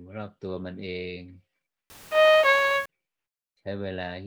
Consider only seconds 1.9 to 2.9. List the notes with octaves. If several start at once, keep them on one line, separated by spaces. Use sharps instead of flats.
D#5
C#5